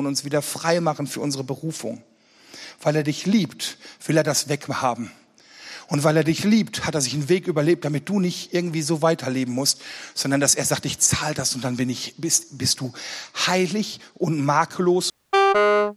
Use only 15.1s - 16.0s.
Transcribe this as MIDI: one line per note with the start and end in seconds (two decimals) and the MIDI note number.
15.33 15.50 67
15.54 15.84 56